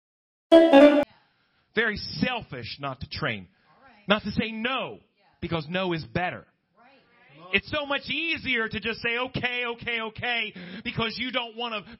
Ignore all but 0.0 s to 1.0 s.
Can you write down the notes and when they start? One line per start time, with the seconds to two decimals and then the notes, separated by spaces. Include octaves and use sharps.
0.52 E4
0.73 C#4
0.80 D4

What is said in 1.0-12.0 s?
Yeah. Very selfish not to train. Right. Not to say no, yeah. because no is better. It's so much easier to just say, okay, okay, okay, because you don't want to